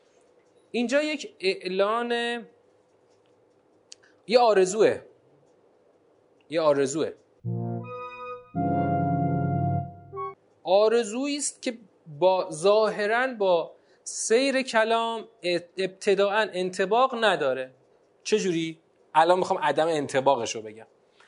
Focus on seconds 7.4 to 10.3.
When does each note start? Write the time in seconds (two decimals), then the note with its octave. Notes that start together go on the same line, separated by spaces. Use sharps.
7.44 A#2 F3
7.79 B4 D#6
8.54 G2 C#3 E3 F3 F5
10.12 G4 C#6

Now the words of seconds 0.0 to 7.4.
اینجا یک اعلان یه آرزوه. یه آرزوه.